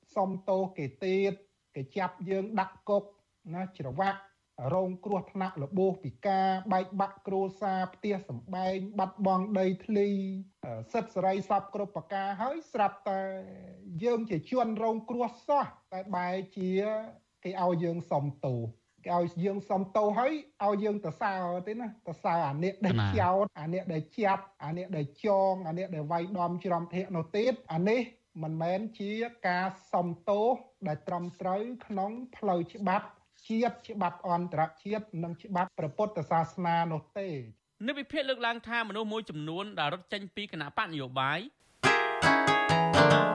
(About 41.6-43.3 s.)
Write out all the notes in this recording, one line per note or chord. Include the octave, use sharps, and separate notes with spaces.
F4 G4 G#4 A#4 E5
C#4 D#4 E4 F#5
G#4 C#5
E3 A#5
D3 F3 A3 A#3 D4
G#3 A3